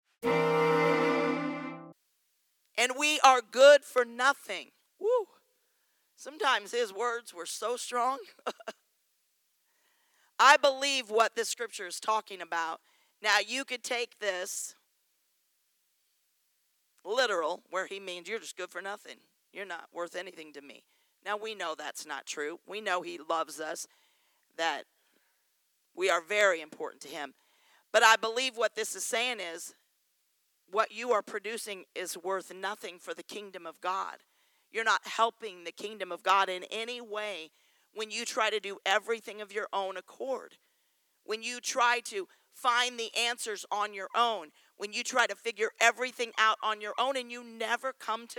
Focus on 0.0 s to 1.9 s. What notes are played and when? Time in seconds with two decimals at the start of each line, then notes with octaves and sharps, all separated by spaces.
0.23 E3 C4 D4 A#4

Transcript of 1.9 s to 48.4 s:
And we are good for nothing. Woo. Sometimes His words were so strong. I believe what this scripture is talking about. Now, you could take this literal, where he means you're just good for nothing. You're not worth anything to me. Now, we know that's not true. We know he loves us, that we are very important to Him. But I believe what this is saying is what you are producing is worth nothing for the kingdom of God. You're not helping the kingdom of God in any way when you try to do everything of your own accord. When you try to find the answers on your own. When you try to figure everything out on your own and you never come to